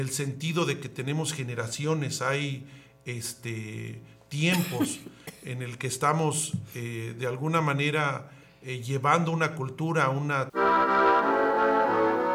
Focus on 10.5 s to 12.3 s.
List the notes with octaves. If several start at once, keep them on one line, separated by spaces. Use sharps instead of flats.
G3 C4 E4 G4 A#4
G3 C4 E4 G4 A#4
F3 A3 C#4
F3 A3 C#4
A2 F#3 B3
F#3 B3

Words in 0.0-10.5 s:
el sentido de que tenemos generaciones, hay este, tiempos en el que estamos eh, de alguna manera eh, llevando una cultura, una